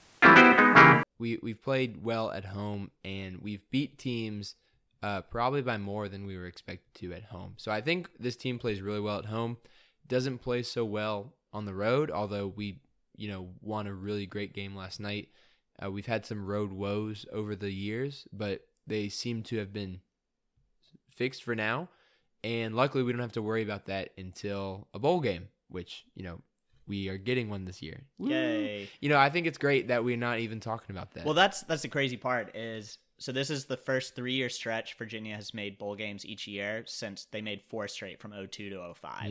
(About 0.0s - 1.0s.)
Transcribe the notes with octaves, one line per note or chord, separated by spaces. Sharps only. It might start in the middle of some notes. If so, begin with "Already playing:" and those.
E3 G3 A3 C4 E4 F4
B3 E4 F#4 G4 C5 G5
G#3 B3 D#4
C#3 E3 A#3 D#4 G4 G#4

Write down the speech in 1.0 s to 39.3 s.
we we've played well at home, and we've beat teams uh, probably by more than we were expected to at home. So I think this team plays really well at home. Doesn't play so well on the road, although we you know won a really great game last night. Uh, we've had some road woes over the years, but they seem to have been fixed for now. And luckily, we don't have to worry about that until a bowl game, which, you know, we are getting one this year. Yay! You know, I think it's great that we're not even talking about that. Well, that's that's the crazy part is so this is the first three year stretch Virginia has made bowl games each year since they made four straight from 02 to 05.